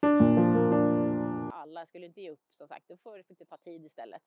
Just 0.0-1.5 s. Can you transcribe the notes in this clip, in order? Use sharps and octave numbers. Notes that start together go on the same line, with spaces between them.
D4
A#2
F3
A#3
D4